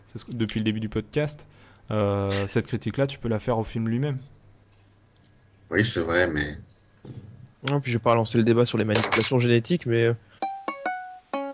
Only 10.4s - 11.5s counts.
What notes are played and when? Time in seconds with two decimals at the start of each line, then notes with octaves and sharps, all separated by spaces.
10.42 G5
10.68 C#5
10.86 F#5
11.33 C#4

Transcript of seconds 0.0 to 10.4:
ce... depuis le début du podcast. cette critique-là, tu peux la faire au film lui-même. Oui, c'est vrai, mais. Non, puis je vais pas lancer le débat sur les manipulations génétiques, mais